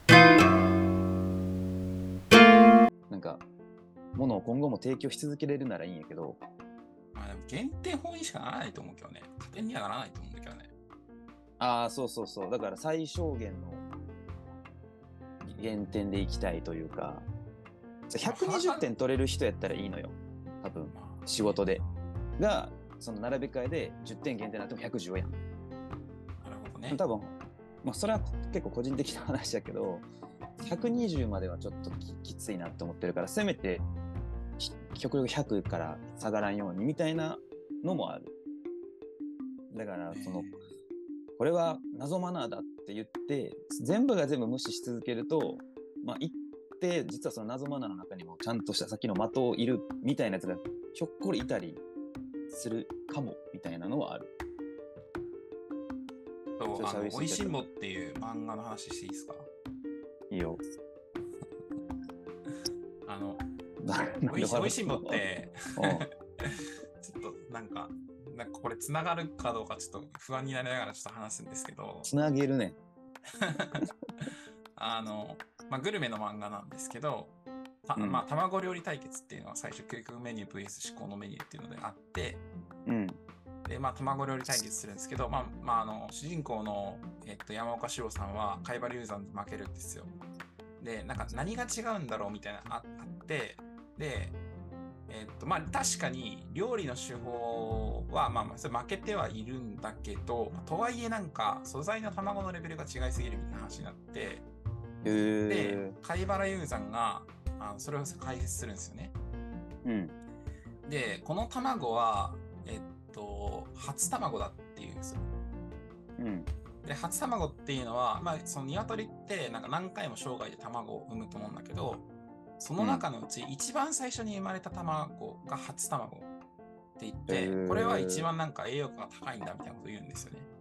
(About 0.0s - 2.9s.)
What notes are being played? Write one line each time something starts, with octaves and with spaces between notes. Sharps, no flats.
E3 D#4 F4
F#2 E5
A3 A#3 F4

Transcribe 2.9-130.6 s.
なんかものを今後も提供し続けれるならいいんやけど、まあでも減点法にしかならないと思うけどね。加点にはならないと思うんだけどね。ああ、そうそうそう。だから最小限の減点でいきたいというか、120点取れる人やったらいいのよ。多分、まあ仕事で。が、その並べ替えで10点減点になっても110やん。なるほどね。多分、まあそれは結構個人的な話だけど、120まではちょっとききついなって思ってるから、せめて ひ極力100から下がらんようにみたいな のもある。だから、その、これは謎マナーだって言って、全部が全部無視し続けると、まあ、一定、実はその謎マナーの中にもちゃんとした先の的をいるみたいなやつがひょっこりいたりするかもみたいなのはある。そうあの、おいしんぼっていう漫画の話していいですか？いいよ。あの、なおいしんぼっ、て、うんちょっとなんか、なんかこれつながるかどうかちょっと不安になりながらちょっと話すんですけど、つなげるね。あの、まあ、グルメの漫画なんですけど、たうんまあ、卵料理対決っていうのは最初、究極メニュー VS 思考のメニューっていうのであって、うん。で、まあ、卵料理対決するんですけど、まあ、まあ、あの、主人公の、えっと、山岡史郎さんは、貝原雄山で負けるんですよ。で、なんか、何が違うんだろうみたいな、ああって、で、えっと、まあ、確かに、料理の手法は、まあ負けてはいるんだけど、とはいえ、なんか、素材の卵のレベルが違いすぎるみたいな話になって、へーで、貝原雄山が、あのそれを解説するんですよね。うん。で、この卵は、えっと、初卵だっっていうんですよ。うん。で、初卵っていうのは、まあ、その鶏ってなんか何回も生涯で卵を産むと思うんだけど、その中のうち一番最初に生まれた卵が初卵って言ってこれは一番なんか栄養価が高いんだみたいなことを言うんですよね。